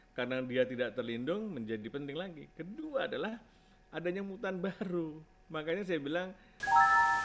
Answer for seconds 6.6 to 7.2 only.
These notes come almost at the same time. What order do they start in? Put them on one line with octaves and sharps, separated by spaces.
G#6 G5 A#5 E6 A6